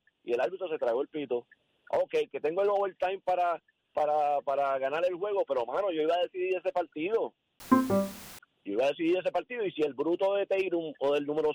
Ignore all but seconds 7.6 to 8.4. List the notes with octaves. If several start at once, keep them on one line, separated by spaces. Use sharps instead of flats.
C4
G3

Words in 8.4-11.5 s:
Yo iba a decidir ese partido y si el bruto de Teirum o del número